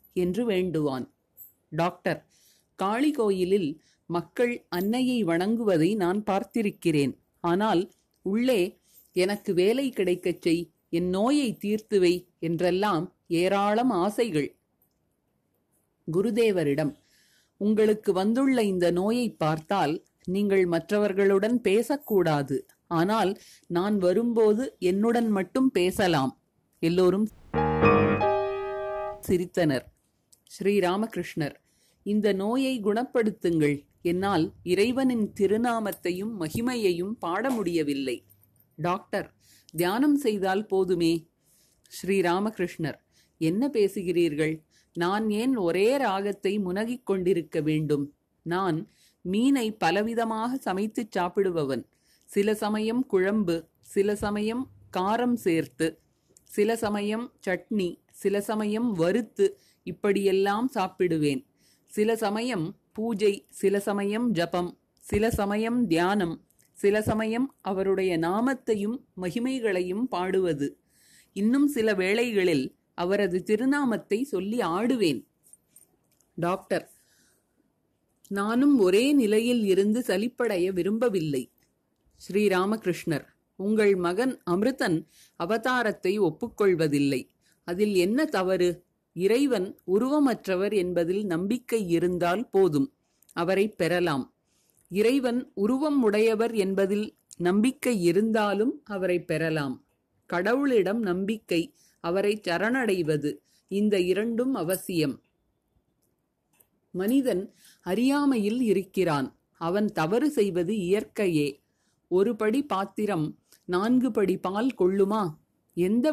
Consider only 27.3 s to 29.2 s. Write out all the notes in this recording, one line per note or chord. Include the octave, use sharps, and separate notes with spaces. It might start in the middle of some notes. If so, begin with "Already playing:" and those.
D#2 A#4 G#5
G1 G#2 A#4 C#6 D6 D#7
G4 D#5 G#5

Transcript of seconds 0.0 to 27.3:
என்று வேண்டுவான். டாக்டர் காளி கோயிலில் மக்கள் அன்னையை வணங்குவதை நான் பார்த்திருக்கிறேன். ஆனால் உள்ளே எனக்கு வேலை கிடைக்கச் செய் என் நோயை தீர்த்துவை என்றெல்லாம் ஏராளம் ஆசைகள். குருதேவரிடம் உங்களுக்கு வந்துள்ள இந்த நோயை பார்த்தால் நீங்கள் மற்றவர்களுடன் பேசக்கூடாது. ஆனால் நான் வரும்போது என்னுடன் மட்டும் பேசலாம். எல்லோரும்